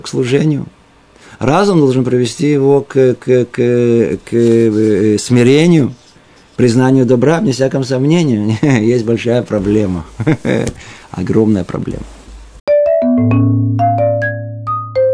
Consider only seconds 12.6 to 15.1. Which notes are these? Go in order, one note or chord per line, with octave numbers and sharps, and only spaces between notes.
D5
E5
B3
A2
C#4
F5
D5
G#6
D#6
C5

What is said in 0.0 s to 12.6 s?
к служению. Разум должен привести его к, к, к, к э, смирению– признанию добра, вне всяком сомнении, есть большая проблема. Огромная проблема.